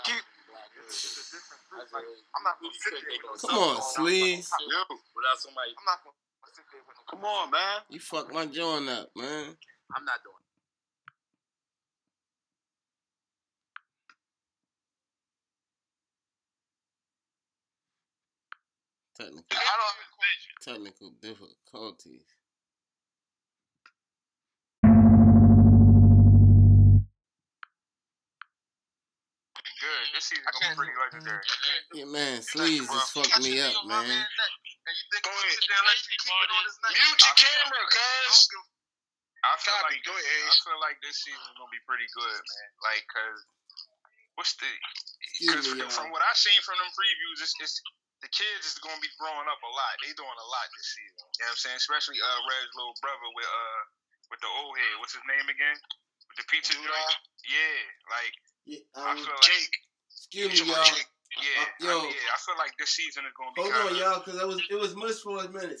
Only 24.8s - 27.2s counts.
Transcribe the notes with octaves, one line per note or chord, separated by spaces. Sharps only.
G1 A3 A#3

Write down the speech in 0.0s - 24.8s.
Y'all. I'm not gonna sit there. Come on, cell phone Sleaze. Without somebody. I'm not gonna sit there with no. Come on, man. You fucked my joint up, man. I'm not doing. it. Technical technical difficulties.